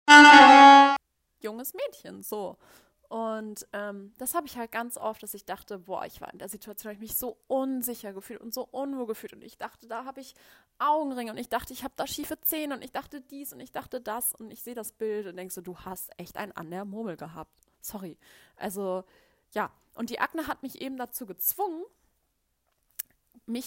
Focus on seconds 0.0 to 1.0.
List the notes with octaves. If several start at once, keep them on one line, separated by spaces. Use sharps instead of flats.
D4
D4
C#4
C4
C#4